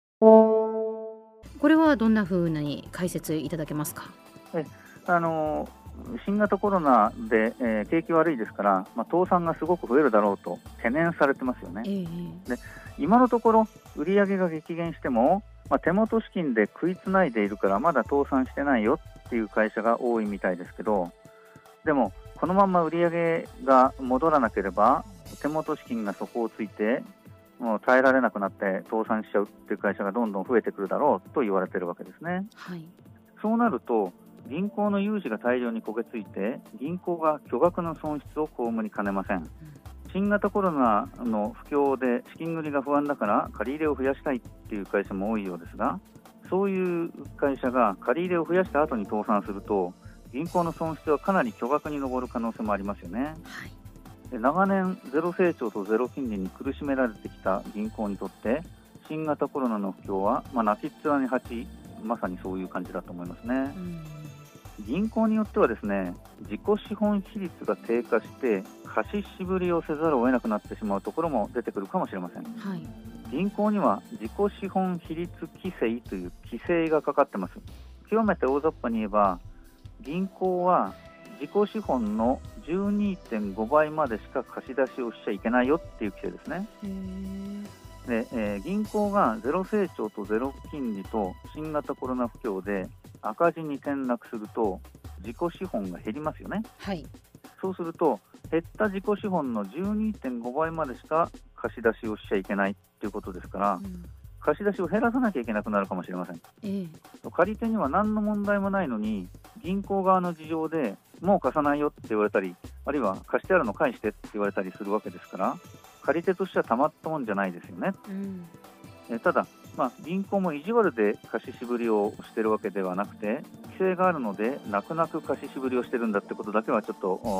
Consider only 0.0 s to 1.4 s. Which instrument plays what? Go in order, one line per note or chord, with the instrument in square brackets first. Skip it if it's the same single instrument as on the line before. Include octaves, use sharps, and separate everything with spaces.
[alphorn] A3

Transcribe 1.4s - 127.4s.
これはどんなふうに解説いただけますか？あの新型コロナで、えー景気悪いですから、まあ、倒産がすごく増えるだろうと懸念されてますよね。ええ今のところ、売上が激減しても、まあ、手元資金で食いつないでいるから、まだ倒産してないよっていう会社が多いみたいですけど、でも、このまま売上が戻らなければ、手元資金が底をついて、もう耐えられなくなって倒産しちゃうっていう会社がどんどん増えてくるだろうと言われてるわけですね。はい。そうなると、銀行の融資が大量に焦げついて銀行が巨額の損失を被りかねません。新型コロナの不況で資金繰りが不安だから借り入れを増やしたいっていう会社も多いようですがそういう会社が借り入れを増やした後に倒産すると銀行の損失はかなり巨額に上る可能性もありますよね、はい、長年ゼロ成長とゼロ金利に苦しめられてきた銀行にとって新型コロナの不況は、まあ、泣きっ面に蜂まさにそういう感じだと思いますね、うん銀行によってはですね自己資本比率が低下して貸し渋りをせざるを得なくなってしまうところも出てくるかもしれません、はい、銀行には自己資本比率規制という規制がかかってます。極めて大雑把に言えば銀行は 自己資本の12.5倍までしか貸し出しをしちゃいけないよっていう規制ですね。で、えー、銀行がゼロ成長とゼロ金利と新型コロナ不況で赤字に転落すると自己資本が減りますよね。はい、そうすると 減った自己資本の12.5倍までしか貸し出しをしちゃいけないということですから、うん、貸し出しを減らさなきゃいけなくなるかもしれません、えー、借り手には何の問題もないのに銀行側の事情でもう貸さないよって言われたりあるいは貸してあるの返してって言われたりするわけですから借り手としてはたまったもんじゃないですよね、うん、えただ、まあ、銀行も意地悪で貸し渋りをしてるわけではなくて規制があるので泣く泣く貸し渋りをしてるんだってことだけはちょっと